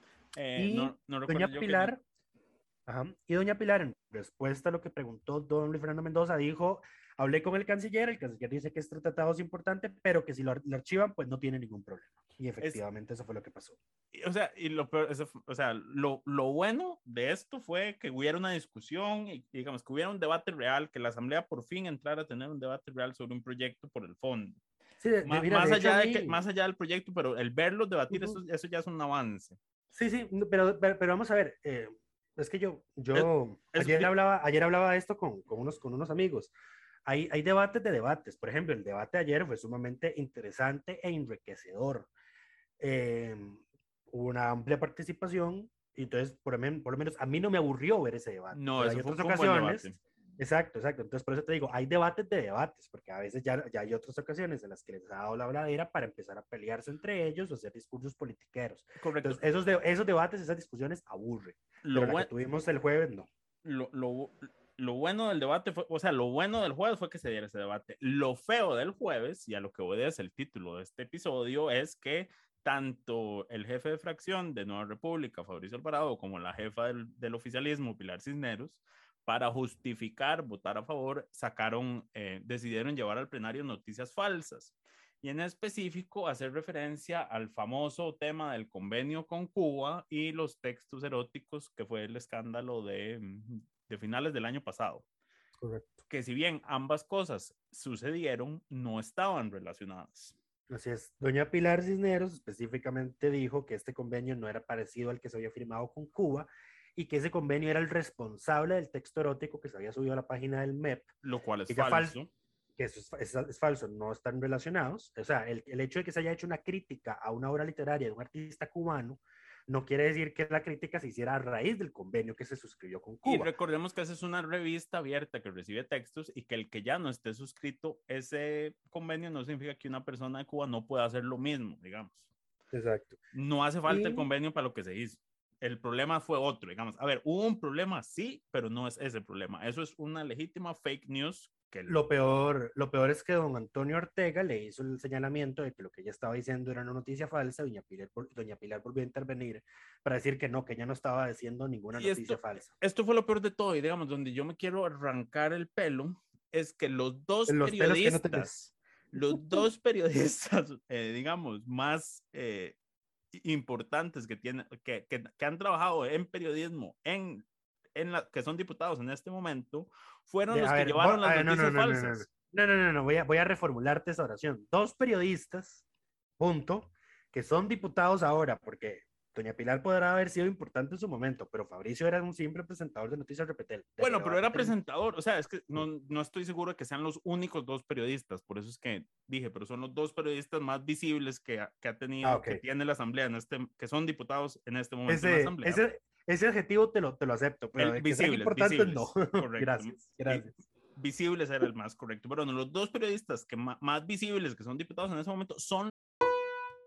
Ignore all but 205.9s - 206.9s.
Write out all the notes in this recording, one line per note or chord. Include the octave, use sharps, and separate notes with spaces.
B4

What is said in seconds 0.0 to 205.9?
eh, y no, no doña que- Pilar, ajá, y doña Pilar, en respuesta a lo que preguntó don Luis Fernando Mendoza, dijo, hablé con el canciller, el canciller dice que este tratado es importante, pero que si lo, lo archivan, pues no tiene ningún problema. Y efectivamente eso fue lo que pasó. o sea, y lo peor, eso o sea, lo, lo bueno de esto fue que hubiera una discusión y digamos que hubiera un debate real, que la Asamblea por fin entrara a tener un debate real sobre un proyecto por el fondo. Sí, de- Ma- mira, más, hecho, allá de que, más allá del proyecto, pero el verlos debatir, Ujú. eso, eso ya es un avance. Sí, sí, pero, pero, pero vamos a ver, eh, es que yo, yo Es- es- ayer, hablaba, ayer hablaba de esto con, con, unos, con unos amigos. Hay, hay debates de debates. Por ejemplo, el debate de ayer fue sumamente interesante e enriquecedor. Eh, hubo una amplia participación y entonces, por, por lo menos, a mí no me aburrió ver ese debate. No, eso hay fue, otras ocasiones, debate. Exacto, exacto. Entonces, por eso te digo, hay debates de debates, porque a veces ya, ya hay otras ocasiones en las que les ha dado la habladera para empezar a pelearse entre ellos o hacer discursos politiqueros. Correcto. Entonces, esos, de, esos debates, esas discusiones aburren. lo, Pero la que tuvimos el jueves, no. lo, lo, lo bueno del debate fue, o sea, lo bueno del jueves fue que se diera ese debate. Lo feo del jueves, y a lo que obedece el título de este episodio, es que tanto el jefe de fracción de Nueva República, Fabricio Alvarado, como la jefa del, del oficialismo, Pilar Cisneros, para justificar votar a favor, sacaron, eh, decidieron llevar al plenario noticias falsas. Y en específico hacer referencia al famoso tema del convenio con Cuba y los textos eróticos que fue el escándalo de, mm, de finales del año pasado. Correcto. Que si bien ambas cosas sucedieron, no estaban relacionadas. Así es. Doña Pilar Cisneros específicamente dijo que este convenio no era parecido al que se había firmado con Cuba y que ese convenio era el responsable del texto erótico que se había subido a la página del MEP, Lo cual es falso. que eso es, es- es falso, no están relacionados. O sea, el, el hecho de que se haya hecho una crítica a una obra literaria de un artista cubano no quiere decir que la crítica se hiciera a raíz del convenio que se suscribió con Y Cuba. recordemos que esa es una revista abierta que recibe textos y que el que ya no esté suscrito, ese convenio no significa que una persona de Cuba no pueda hacer lo mismo, digamos. Exacto. No hace falta Y- el convenio para lo que se hizo. El problema fue otro, digamos. A ver, hubo un problema, sí, pero no es ese problema. Eso es una legítima fake news que Lo peor, lo peor es que don Antonio Ortega le hizo el señalamiento de que lo que ella estaba diciendo era una noticia falsa. Doña Pilar, doña Pilar volvió a intervenir para decir que no, que ella no estaba diciendo ninguna Y noticia esto- falsa. esto fue lo peor de todo, y digamos, donde yo me quiero arrancar el pelo, es que los dos Los que no periodistas, los dos periodistas, eh, digamos, más, eh, importantes que, tienen, que, que, que han trabajado en periodismo, en, en la, que son diputados en este momento, fueron los a que ver, llevaron las ver, noticias no, no, no, falsas. No, no, no, no, voy a, voy a reformularte esa oración. Dos periodistas, punto, que son diputados ahora, porque Doña Pilar podrá haber sido importante en su momento, pero Fabricio era un simple presentador de Noticias Repetel. de Bueno, pero era presentador, o sea, es que no, no estoy seguro de que sean los únicos dos periodistas, por eso es que dije, pero son los dos periodistas más visibles que, ha- que ha tenido, Ah, que tiene la Asamblea en este, que son diputados en este momento en la Ese, Asamblea. ese, ese adjetivo te lo, te lo acepto, pero El visibles, importantes, visibles, no. correcto. gracias, gracias. Visibles era el más correcto. Pero bueno, los dos periodistas que más visibles que son diputados en ese momento son